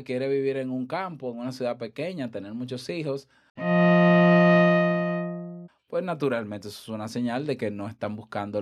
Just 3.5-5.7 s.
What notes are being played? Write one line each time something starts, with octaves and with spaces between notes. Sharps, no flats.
F3 D#5